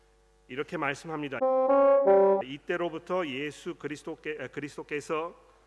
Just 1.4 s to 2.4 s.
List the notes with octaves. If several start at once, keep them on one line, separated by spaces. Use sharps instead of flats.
C4
C#4
G3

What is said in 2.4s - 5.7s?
이때로부터 예수 그리스도께 그리스도께서